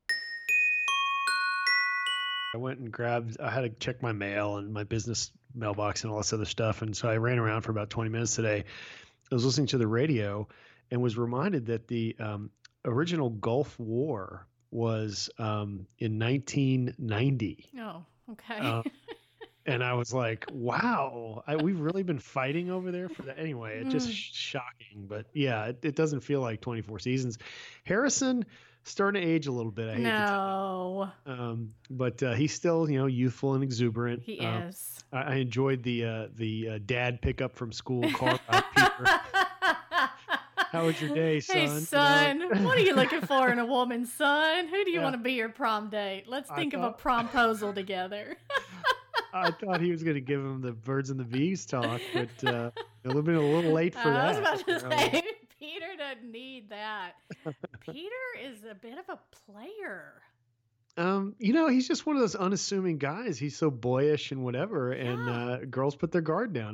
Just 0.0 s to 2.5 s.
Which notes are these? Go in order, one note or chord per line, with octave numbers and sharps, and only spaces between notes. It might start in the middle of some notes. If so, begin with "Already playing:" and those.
A#6
D#7
C#6
F#6
B6
F#7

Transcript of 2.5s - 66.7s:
I went and grabbed. I had to check my mail and my business mailbox and all this other stuff, and so I ran around for about twenty minutes today. I was listening to the radio and was reminded that the um, original Gulf War was um, in 1990. Oh, okay. Uh, and I was like, "Wow, I, we've really been fighting over there for that." Anyway, it's just mm. shocking, but yeah, it, it, doesn't feel like 24 seasons. Harrison starting to age a little bit. I hate no, um, but uh, he's still you know youthful and exuberant. He uh, is. I, I, enjoyed the uh, the uh, dad pickup from school Peter. How was your day, son? Hey, son, you know? what are you looking for in a woman, son? Who do you yeah. want to be your prom date? Let's think thought... of a promposal together. I thought he was going to give him the birds and the bees talk, but uh, it would have been a little late for that. I was about to say, Peter doesn't need that. Peter is a bit of a player. Um, you know, he's just one of those unassuming guys. He's so boyish and whatever, yeah. and uh, girls put their guard down.